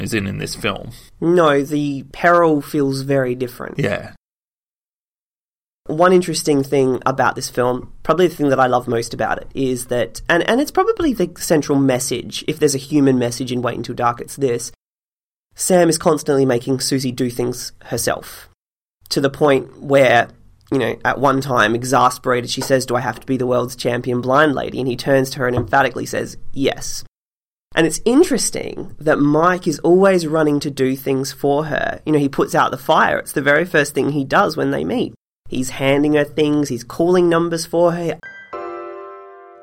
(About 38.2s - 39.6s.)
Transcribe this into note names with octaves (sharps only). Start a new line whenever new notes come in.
G6 B6
F4 G4 B4 D5 C6 E6